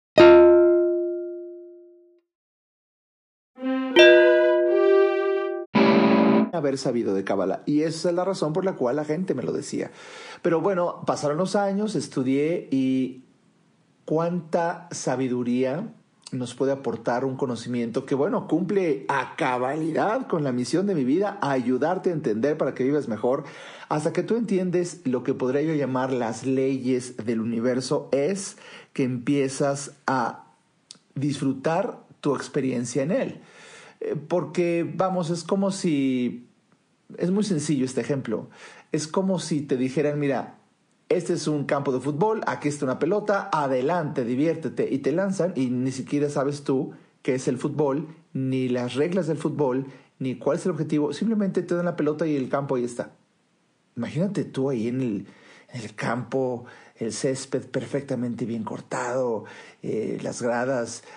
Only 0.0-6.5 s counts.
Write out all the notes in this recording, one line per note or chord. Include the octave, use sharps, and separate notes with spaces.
F4 D#5
C4
F4 B4 D#5
G4
G3 A3 A#3 C#4 E4 G4